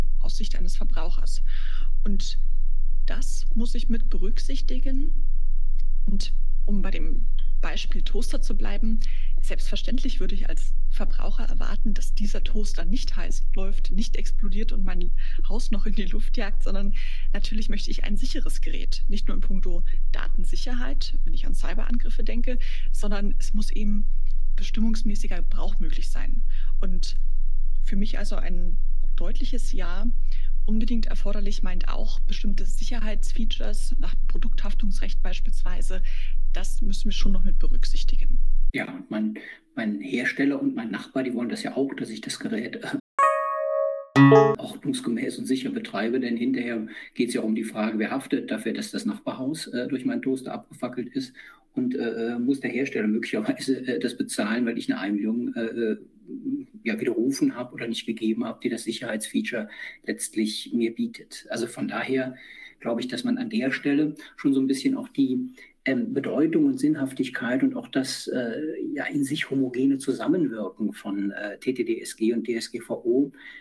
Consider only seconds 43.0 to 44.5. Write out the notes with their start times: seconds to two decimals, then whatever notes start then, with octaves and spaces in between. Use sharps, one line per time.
43.19 C#5 D#5
44.16 C#3
44.31 A3 G#4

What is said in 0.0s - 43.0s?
aus Sicht eines Verbrauchers? Und das muss ich mit berücksichtigen. Und um bei dem Beispiel Toaster zu bleiben, selbstverständlich würde ich als Verbraucher erwarten, dass dieser Toaster nicht heiß läuft, nicht explodiert und mein Haus noch in die Luft jagt, sondern natürlich möchte ich ein sicheres Gerät. Nicht nur in puncto Datensicherheit, wenn ich an Cyberangriffe denke, sondern es muss eben bestimmungsmäßiger Gebrauch möglich sein. Und für mich also ein deutliches Ja. Unbedingt erforderlich meint auch bestimmte Sicherheitsfeatures nach dem Produkthaftungsrecht beispielsweise. Das müssen wir schon noch mit berücksichtigen. Ja, mein, mein Hersteller und mein Nachbar, die wollen das ja auch, dass ich das Gerät äh,